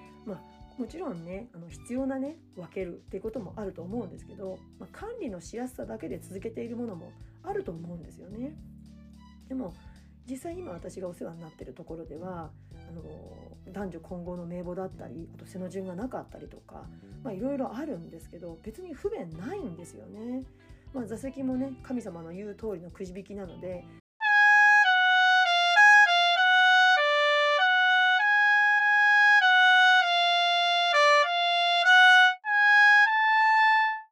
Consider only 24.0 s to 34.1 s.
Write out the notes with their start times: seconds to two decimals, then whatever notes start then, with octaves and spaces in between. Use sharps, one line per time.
24.23 G#5
24.85 F#5
25.45 F5
25.76 G#5
26.06 F5
26.37 F#5
26.97 D5
27.59 F#5
28.19 G#5
28.80 G#5
29.41 F#5
30.02 F5
30.93 D5
31.24 F5
31.85 F#5
32.46 G#5
33.07 A5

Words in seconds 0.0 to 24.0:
まあ、もちろんねあの必要なね分けるっていうこともあると思うんですけど、まあ、管理のしやすさだけで続けているものもあると思うんですよね。でも実際今私がお世話になってるところではあの男女混合の名簿だったりあと背の順がなかったりとかいろいろあるんですけど別に不便ないんですよね。まあ、座席もね神様の言う通りのくじ引きなので